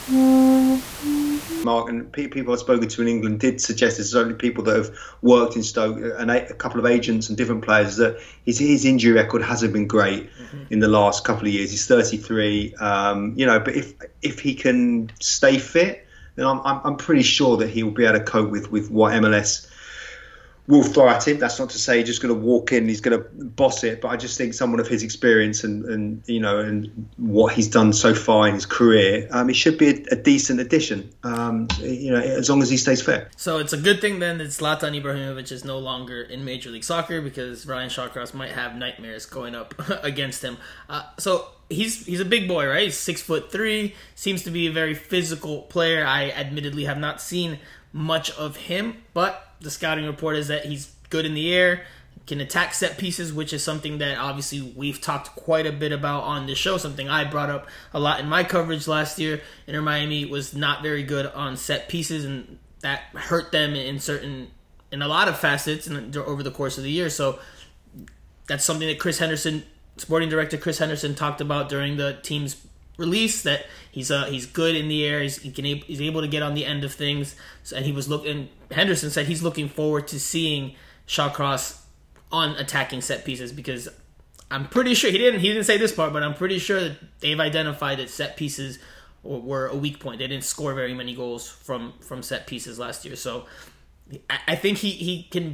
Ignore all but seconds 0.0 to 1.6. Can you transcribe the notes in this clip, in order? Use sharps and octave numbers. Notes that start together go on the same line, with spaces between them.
C4
D4
E4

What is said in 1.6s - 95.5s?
mark, and people I've spoken to in England did suggest this, only people that have worked in Stoke and a couple of agents and different players, that his, his injury record hasn't been great. In the last couple of years. He's 33, um, you know, but if if he can stay fit, then I'm, I'm, I'm pretty sure that he will be able to cope with, with what MLS will throw at him. That's not to say he's just going to walk in, he's going to boss it. But I just think someone of his experience and, and you know and what he's done so far in his career, um, he should be a, a decent addition. Um, you know, as long as he stays fit. So it's a good thing then that Zlatan Ibrahimovic is no longer in Major League Soccer because Ryan Shawcross might have nightmares going up against him. Uh, so he's he's a big boy, right? He's six foot three. Seems to be a very physical player. I admittedly have not seen much of him, but the scouting report is that he's good in the air, can attack set pieces, which is something that obviously we've talked quite a bit about on the show. Something I brought up a lot in my coverage last year. Inter Miami was not very good on set pieces, and that hurt them in certain, in a lot of facets and over the course of the year. So that's something that Chris Henderson, sporting director Chris Henderson, talked about during the team's release that he's uh, he's good in the air. He's he can he's able to get on the end of things. So, and he was looking. Henderson said he's looking forward to seeing Shawcross on attacking set pieces because I'm pretty sure he didn't he didn't say this part, but I'm pretty sure that they've identified that set pieces were a weak point. They didn't score very many goals from from set pieces last year, so. I think he, he can